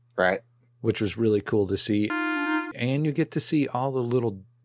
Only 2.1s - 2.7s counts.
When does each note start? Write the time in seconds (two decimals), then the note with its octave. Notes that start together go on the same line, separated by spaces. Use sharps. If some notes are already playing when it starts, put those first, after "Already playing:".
Already playing: D#4 F4
2.36 D4
2.46 D#4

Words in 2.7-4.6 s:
And you get to see all the little